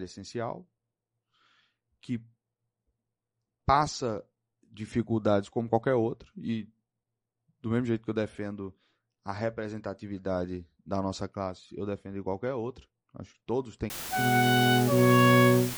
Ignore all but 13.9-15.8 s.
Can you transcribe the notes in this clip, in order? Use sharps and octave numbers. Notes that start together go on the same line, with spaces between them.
B2 G#3 F#5
B2 F#3 C#5